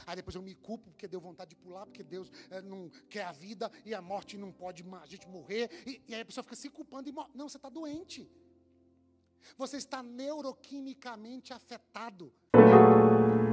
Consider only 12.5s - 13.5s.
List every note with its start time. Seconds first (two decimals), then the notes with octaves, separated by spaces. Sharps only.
12.54 A#2 F#3 A3 A4 B4
12.72 F#4 G#4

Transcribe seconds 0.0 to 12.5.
Aí depois eu me culpo porque deu vontade de pular, porque Deus é, não quer a vida e a morte não pode a gente morrer. E, e aí a pessoa fica se culpando e morre. Não, você está doente. Você está neuroquimicamente afetado